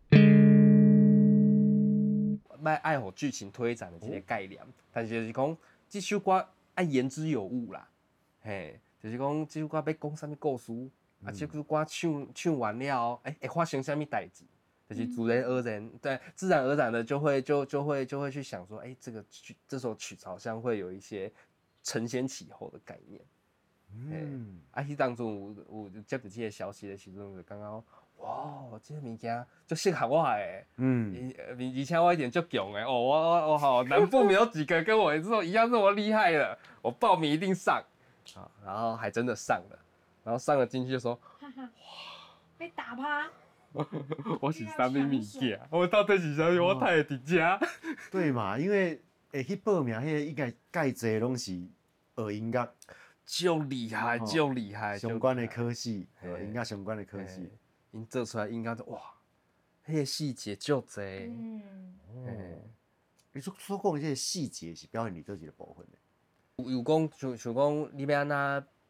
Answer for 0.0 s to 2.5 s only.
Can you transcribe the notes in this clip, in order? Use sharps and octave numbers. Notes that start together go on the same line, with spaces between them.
D3 G#3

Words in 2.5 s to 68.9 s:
卖爱互剧情推展的一个概念，但是就是讲即首歌爱言之有物啦。嘿，就是讲即首歌要讲啥物故事，啊，即首歌唱唱完了，诶、会发生啥物代志？就是自然而然，对，自然而然的就会就就会就会去想说，诶、这个曲这首曲好像会有一些承先启后的概念。嗯，啊，迄当中有有接到即个消息的时阵，就感觉哇，即个物件足适合我诶，嗯，而而而且我一点就强诶，哦，我我我好，南部没有几个跟我这种一样这么厉害的，我报名一定上。啊，然后还真的上了，然后上了进去就说，哈哈，被打趴，我是啥物物件，我到底是啥物，我太会伫遮，对嘛？因为会去报名，迄个应该介济拢是学音乐。就厉害，哦就厉害，相关的科系，嘿。学音乐相关的科系。因做出来应该就哇，迄个细节就济，嗯，嘿。你说说讲这些细节是表演你自己的部分的，有有讲像像讲你要安那